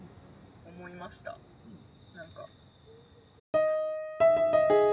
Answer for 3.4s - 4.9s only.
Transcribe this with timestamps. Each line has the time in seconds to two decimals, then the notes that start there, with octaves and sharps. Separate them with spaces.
3.54 D#5
4.20 E5
4.36 E5
4.53 D#5
4.70 G#4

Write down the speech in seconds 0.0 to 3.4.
思いました。なんか、